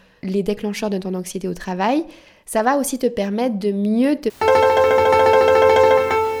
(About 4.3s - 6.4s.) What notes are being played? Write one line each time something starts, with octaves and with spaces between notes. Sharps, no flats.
A4
C5
A4
C5
A4
C5
A4
C5
A4
C5
A4
C5
A4
C5
A4
C5
A4
C5
A4
C5
A4
C5
A4
A4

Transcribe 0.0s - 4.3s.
les déclencheurs de ton anxiété au travail, ça va aussi te permettre de mieux te